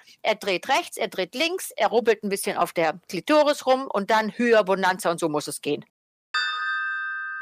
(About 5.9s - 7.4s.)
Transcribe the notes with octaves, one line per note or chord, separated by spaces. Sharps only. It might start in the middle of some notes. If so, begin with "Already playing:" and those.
D#6 F#6 G6 A6 E7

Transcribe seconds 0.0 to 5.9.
er dreht rechts, er dreht links, er rubbelt ein bisschen auf der Klitoris rum und dann höher Bonanza und so muss es gehen.